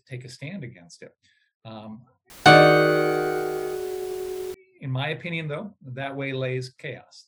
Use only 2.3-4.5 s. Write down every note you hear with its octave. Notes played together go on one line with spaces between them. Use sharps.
D#3 F#4 G#4 D5 F#5